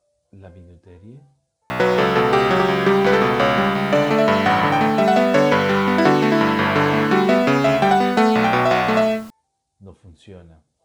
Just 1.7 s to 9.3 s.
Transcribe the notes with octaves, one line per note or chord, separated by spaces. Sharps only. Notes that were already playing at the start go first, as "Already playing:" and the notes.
Already playing: B1
F#3 B4
C#2 A4
B2 A4
C#2 G4
F#3
G4
C#2
G3 G4
C#2 B4
A4
B2
C#2 C#5
G3
C#2
D3 D5
A3
E5
G2
A1 F#5
D3
G5
A3
G3 E5
F#5
B3 E5
D3 C#5
G2 B4
G3
B3
E4
D3 F#4
A3
E4
G2
G1
D3
A3
G3 F#4
B3 E5
C#3
D2 E5
G3 G5
F#5
B3
A3 F#5
B1
G5
B2
E5
B1 F#5
A3
E5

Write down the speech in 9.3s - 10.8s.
No funciona.